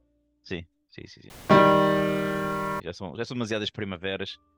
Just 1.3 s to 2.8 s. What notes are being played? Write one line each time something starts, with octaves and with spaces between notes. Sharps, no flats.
D#3 G3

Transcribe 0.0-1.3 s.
Sim, sim, sim, sim.